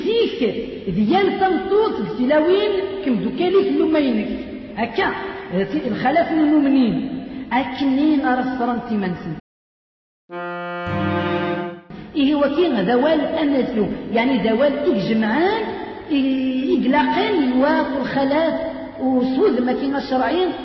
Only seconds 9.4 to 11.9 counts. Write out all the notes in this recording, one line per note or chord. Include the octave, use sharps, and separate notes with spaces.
F3
G2 D#3